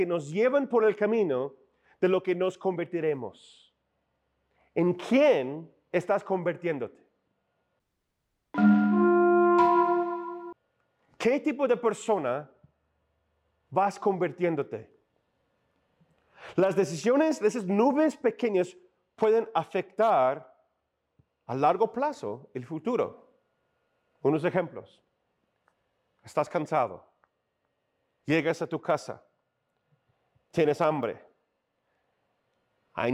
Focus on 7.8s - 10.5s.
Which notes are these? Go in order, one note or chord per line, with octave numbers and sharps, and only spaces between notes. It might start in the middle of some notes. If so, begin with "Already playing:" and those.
G#3 D4
F4
B5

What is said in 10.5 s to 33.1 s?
¿Qué tipo de persona vas convirtiéndote? Las decisiones de esas nubes pequeñas pueden afectar a largo plazo el futuro. Unos ejemplos. Estás cansado. Llegas a tu casa. Tienes hambre. Hay